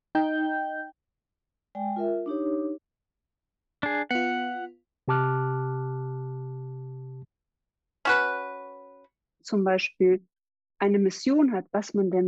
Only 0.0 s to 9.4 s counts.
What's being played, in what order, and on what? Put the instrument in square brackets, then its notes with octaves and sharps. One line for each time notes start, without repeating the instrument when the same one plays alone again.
[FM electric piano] D#4 G5 G6
[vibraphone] G#3 D5 G5 G#5
F4 A#4 E5
D4 D#4 G4 C#5
[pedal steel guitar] D4 G#4
[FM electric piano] B3 F4 [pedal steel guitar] F#5
[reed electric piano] C3 G4 A5 D6 F6 F#6
[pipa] C#4 F#4 B4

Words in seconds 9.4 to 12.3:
zum Beispiel eine Mission hat, was man denn